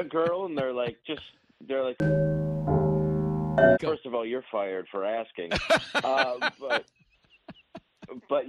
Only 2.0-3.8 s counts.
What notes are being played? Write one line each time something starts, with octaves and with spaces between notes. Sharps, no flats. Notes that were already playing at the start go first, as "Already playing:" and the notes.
Already playing: D#2 D#3 G#3 C#5
D#2 D#3 G#3
B2 F#3 C#4 C#5 E5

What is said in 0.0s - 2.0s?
girl?" And they're like, "Just." They're like,